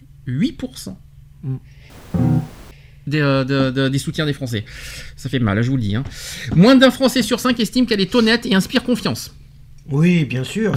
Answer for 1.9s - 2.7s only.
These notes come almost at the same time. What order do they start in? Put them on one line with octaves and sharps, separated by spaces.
F2 B2 D#3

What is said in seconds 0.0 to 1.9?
8%. Mm.